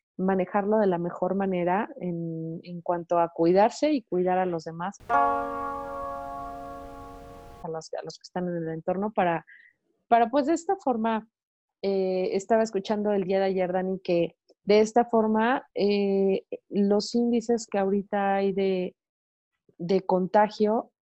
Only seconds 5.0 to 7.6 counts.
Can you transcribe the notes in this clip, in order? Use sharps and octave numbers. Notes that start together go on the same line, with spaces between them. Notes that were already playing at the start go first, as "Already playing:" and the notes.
A#3 C#4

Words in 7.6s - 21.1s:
a los, a los que están en el entorno para, para pues de esta forma, eh, estaba escuchando el día de ayer, Dani, que de esta forma, eh, los índices que ahorita hay de, contagio